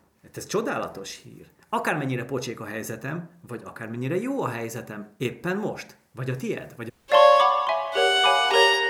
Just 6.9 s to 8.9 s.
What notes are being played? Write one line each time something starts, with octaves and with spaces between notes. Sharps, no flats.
C#5 D5 F5 A5 C6
F#5 B5 D6
E5 G#5 C6
G4 A#4 C#5 F#5
C#5 F5 G#5 B5 D6
G4 A#4 C#5 A#5